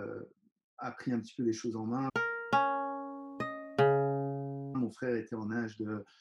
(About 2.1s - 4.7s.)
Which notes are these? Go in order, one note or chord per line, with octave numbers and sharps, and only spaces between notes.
A#4
C#4
D#5
C#3